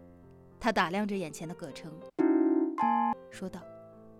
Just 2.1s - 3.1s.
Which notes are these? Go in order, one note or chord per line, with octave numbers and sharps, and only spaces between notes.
C#4 D#4 E4 F#4
A#3 G#5 A5 C6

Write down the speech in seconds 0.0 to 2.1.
他打量着眼前的葛城，